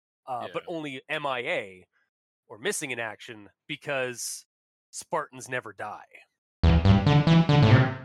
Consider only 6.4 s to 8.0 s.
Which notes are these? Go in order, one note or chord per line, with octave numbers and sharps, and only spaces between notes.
E2
G2
D3
E3
D3
A2
C3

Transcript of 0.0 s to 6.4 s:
Uh, but only MIA or missing in action because Spartans never die.